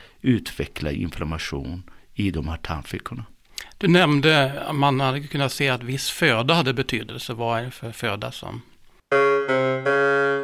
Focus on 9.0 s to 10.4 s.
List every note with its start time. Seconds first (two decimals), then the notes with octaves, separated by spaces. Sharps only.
9.12 C#3
9.48 C3
9.86 C#3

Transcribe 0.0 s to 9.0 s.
utveckla inflammation i de här tarmfickorna. Du nämnde att man hade kunnat se att viss föda hade betydelse. Vad är det för föda som?